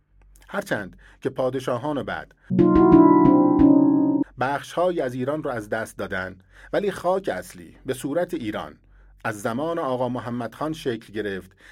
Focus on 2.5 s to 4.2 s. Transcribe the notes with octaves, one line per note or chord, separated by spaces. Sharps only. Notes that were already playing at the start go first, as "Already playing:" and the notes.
Already playing: B2 F#3 A#3
D#4 F4
E4 F#4
D4 E4
C4 D4
C#4 D#4